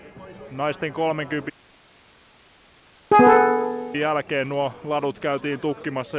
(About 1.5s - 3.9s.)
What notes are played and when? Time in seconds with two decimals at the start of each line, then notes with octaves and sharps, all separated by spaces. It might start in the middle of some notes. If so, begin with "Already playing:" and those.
3.12 G#4
3.19 B3
3.27 A4